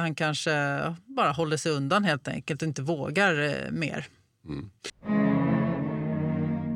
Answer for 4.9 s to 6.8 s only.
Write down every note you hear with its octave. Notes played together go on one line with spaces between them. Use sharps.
F2 C#3 E3 G#3
A3
F#2 D#3 A3
A#3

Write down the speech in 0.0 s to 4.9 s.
han kanske bara håller sig undan helt enkelt och inte vågar mer. Mm.